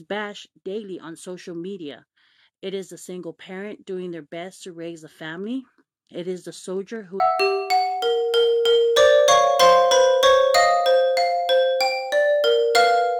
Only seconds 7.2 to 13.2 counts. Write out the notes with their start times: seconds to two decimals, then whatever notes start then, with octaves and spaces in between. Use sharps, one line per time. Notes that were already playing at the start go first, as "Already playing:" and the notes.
Already playing: E5 F#5 E6
7.39 G4
7.70 F#5
8.02 A#4
8.34 A#4
8.65 A#4
8.96 C5 D5 D6
9.28 C#5 F5 C#6
9.60 C5 F5 C6
9.91 B4 C5 B5
10.23 C5 C#5 C#6
10.54 D#5 F5 D#6
10.86 C5
11.17 F5
11.49 C5
11.81 G5
12.12 D5
12.44 A#4
12.75 B4 F5 F6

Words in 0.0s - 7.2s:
bashed daily on social media. It is the single parent doing their best to raise a family. It is the soldier who